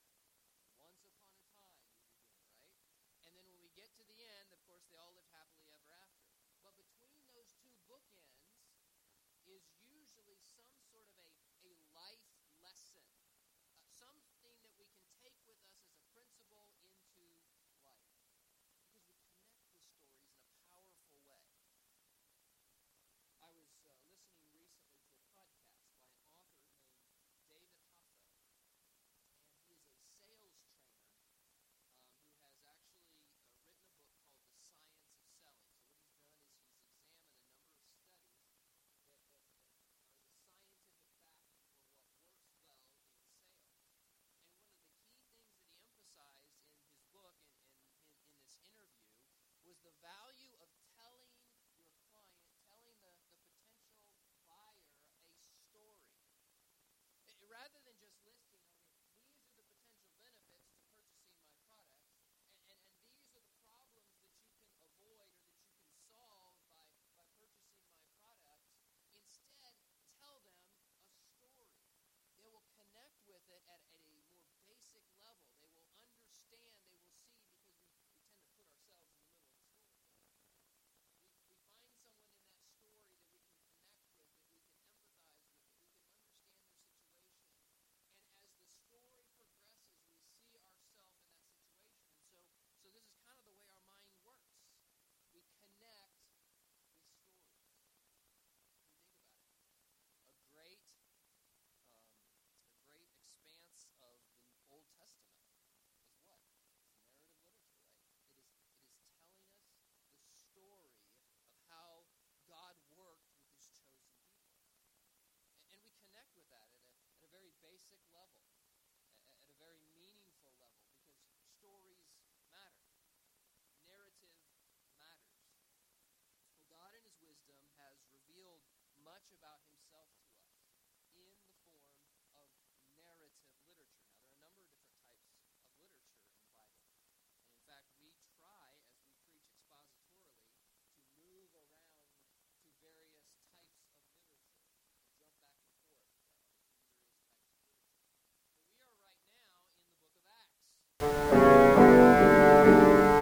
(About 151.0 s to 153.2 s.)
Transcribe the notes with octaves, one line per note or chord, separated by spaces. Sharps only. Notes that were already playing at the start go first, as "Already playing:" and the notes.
Already playing: D3
C#3 E3 G3 B3 E4 G4
D3 E3 G3 B3 E4 G4
G3 A#3 D#4 G#4
D3 G3 A#3 D#4 G#4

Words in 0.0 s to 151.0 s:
Once upon a time, we begin, right? And then when we get to the end, of course, they all lived happily ever after. But between those two bookends is usually some sort of a, a life lesson, uh, something that we can take with us as a principle into life. Because we connect the stories in a powerful way. I was uh, listening recently to a podcast by an author named David Hoffeld, and he is a sales trainer um, who has actually uh, written a book called The Science of Selling. So what he's done is he's examined a number of studies that, that, that are the scientific backing for what works well in sales. And one of the key things that he emphasized in his book this interview was the value of telling your client, telling the, the potential buyer a story. It, rather than just listing, okay, these are the potential benefits to purchasing my product, and, and, and these are the problems that you can avoid or that you can solve by, by purchasing my product. Instead, tell them a story. They will connect with it at, at a more basic level. They will understand, they will see, because we, we tend to put ourselves in the middle of the story. We, we find someone in that story that we can connect with, that we can empathize with, that we can understand their situation. And as the story progresses, we see ourselves in that situation. And so, so this is kind of the way our mind works. We connect with stories. If you think about it, a great um, a great expanse of the Old Testament is what? It's narrative literature, right? It is it is telling us the story of how God worked with his chosen people. And, and we connect with that at a, at a very basic level, at, a very meaningful level, because stories matter. Narrative matters. Well, God in his wisdom has revealed much about himself to us in the form of narrative literature. Now, there are a number of different types of literature in the Bible. And in fact, we try, as we preach expositorily, to move around to various types of literature and jump back and forth uh, between various types of literature. But we are right now in the book of Acts,